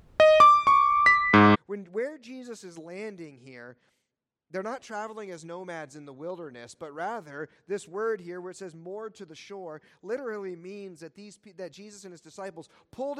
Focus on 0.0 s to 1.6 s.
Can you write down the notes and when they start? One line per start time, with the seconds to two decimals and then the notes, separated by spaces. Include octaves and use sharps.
0.20 D#5
0.40 D6
0.67 C#6
1.06 B6
1.34 G#2